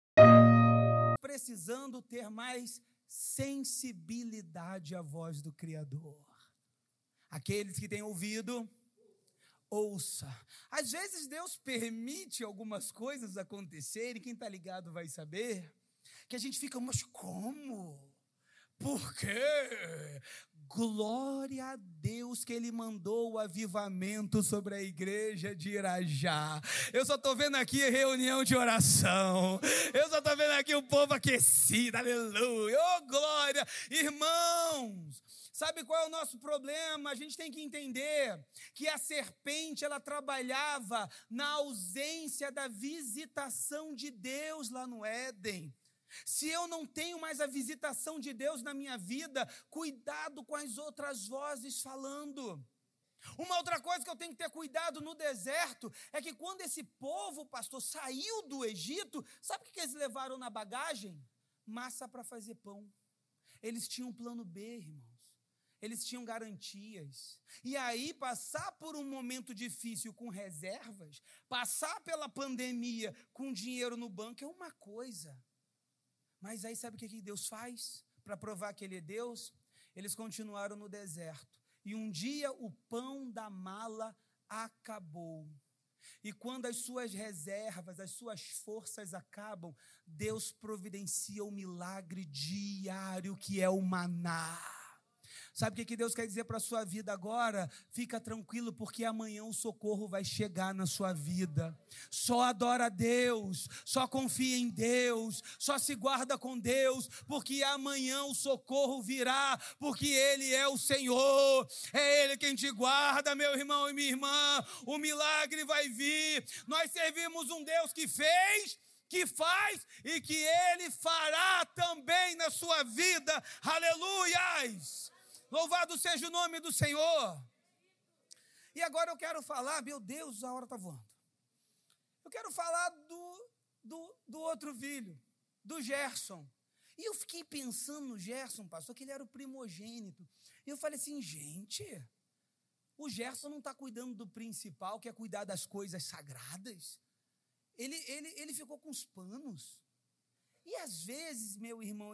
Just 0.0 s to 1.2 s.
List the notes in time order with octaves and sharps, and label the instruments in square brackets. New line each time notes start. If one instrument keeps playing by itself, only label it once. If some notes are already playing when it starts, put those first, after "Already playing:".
[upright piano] A#2 D#5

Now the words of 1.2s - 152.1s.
precisando ter mais sensibilidade à voz do Criador. Aqueles que têm ouvido, ouça. Às vezes Deus permite algumas coisas acontecerem, quem está ligado vai saber, que a gente fica, mas como? Por quê? Glória a Deus que Ele mandou o avivamento sobre a igreja de Irajá. Eu só estou vendo aqui reunião de oração. Eu só estou vendo aqui o povo aquecido. Aleluia. Oh, glória. Irmãos, Sabe qual é o nosso problema? A gente tem que entender que a serpente ela trabalhava na ausência da visitação de Deus lá no Éden. Se eu não tenho mais a visitação de Deus na minha vida, cuidado com as outras vozes falando. Uma outra coisa que eu tenho que ter cuidado no deserto é que quando esse povo, pastor, saiu do Egito, sabe o que eles levaram na bagagem? Massa para fazer pão. Eles tinham um plano B, irmãos. eles tinham garantias. E aí, passar por um momento difícil com reservas, passar pela pandemia com dinheiro no banco é uma coisa. Mas aí, sabe o que Deus faz para provar que Ele é Deus? Eles continuaram no deserto. E um dia o pão da mala acabou. E quando as suas reservas, as suas forças acabam, Deus providencia o milagre diário que é o maná. Sabe o que, Deus quer dizer para a sua vida agora? Fica tranquilo, porque amanhã o socorro vai chegar na sua vida. Só adora a Deus, só confia em Deus, só se guarda com Deus, porque amanhã o socorro virá, porque Ele é o Senhor, é Ele quem te guarda, meu irmão e minha irmã. O milagre vai vir. Nós servimos um Deus que fez que faz e que ele fará também na sua vida. Aleluias! Louvado seja o nome do Senhor. E agora eu quero falar, meu Deus, a hora está voando. Eu quero falar do, do, do outro filho, do Gerson. E eu fiquei pensando no Gerson, pastor, que ele era o primogênito. E eu falei assim, gente, o Gerson não está cuidando do principal, que é cuidar das coisas sagradas. Ele, ele, ele ficou com os panos. E às vezes, meu irmão